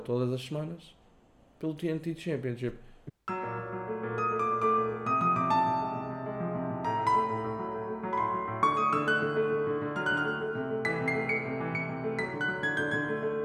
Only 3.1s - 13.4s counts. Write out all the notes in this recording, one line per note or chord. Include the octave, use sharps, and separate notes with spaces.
F#3 E6
A#2
F#3
F#3
A3
A#2
A3 D#6
A3
D6
A#2
A3 D6
A#2
A3
C3 D#6
F3 D#6
C3 D6
C3 A5
C3
G#3
C3
C3
G#3
F3
C3
C3
A2 A#5
A2
B5
A3
A2
A2
F#3
A2
A3
F#3
B5
A2 C6
F#3
A2
D3 C#6
A3 D#6
D3 E6
A3 F#6
D3
A3
D3
D3
D3
F#3 F6
F#6
D3
F6
A3
A3
C3
A3
E3 B6
C3
C7
A3
A3 C#7
C3
E3
C3 C#7
C3
A3
F#3 B6
D3
F#6
F#3
D3 G#6
D3 G6
D3 G#6
A3
A3